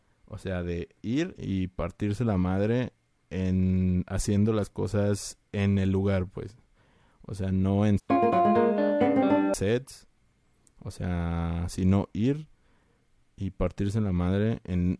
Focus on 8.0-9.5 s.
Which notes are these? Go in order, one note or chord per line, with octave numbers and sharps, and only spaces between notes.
C#4 F4
A#3
F#3 F4
G#3
G#3 A#3
D4
C#3 B3
C4
G3
D4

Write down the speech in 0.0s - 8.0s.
O sea, de ir y partirse la madre en haciendo las cosas en el lugar, pues. O sea, no en